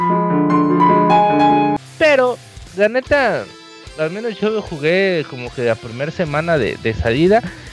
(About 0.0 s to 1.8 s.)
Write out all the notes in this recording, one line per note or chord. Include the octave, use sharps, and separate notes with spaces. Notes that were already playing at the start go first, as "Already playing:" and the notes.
Already playing: F3 B5
G#3
D3
D3 C6
F3
B5
G#3
G#3 G#5
D3
G#5
G#3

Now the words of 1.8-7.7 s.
Pero, la neta, al menos yo jugué como que la primera semana de, de salida